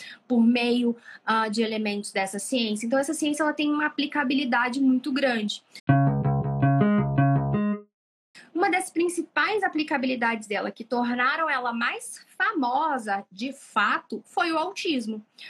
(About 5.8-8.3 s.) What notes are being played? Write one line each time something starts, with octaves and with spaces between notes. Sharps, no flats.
C#3
C#2
C#2
C#2
C#3
G#3
C#2
C#3
C#2
G#3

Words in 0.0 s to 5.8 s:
por meio uh, de elementos dessa ciência. Então, essa ciência ela tem uma aplicabilidade muito grande.